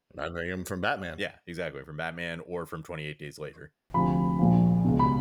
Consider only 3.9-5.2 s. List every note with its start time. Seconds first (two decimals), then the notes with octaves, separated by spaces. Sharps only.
3.94 D2 C3 F3 B5
4.39 A#1 A#2 F3
4.85 C#2 B2
4.99 B5